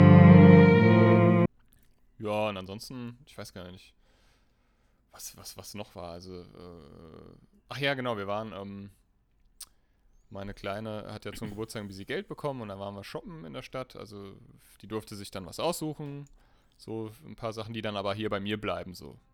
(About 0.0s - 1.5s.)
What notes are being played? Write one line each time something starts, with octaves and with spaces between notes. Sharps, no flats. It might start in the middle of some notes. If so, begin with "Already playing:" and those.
Already playing: G2 D3 F3
A#4
A2 F3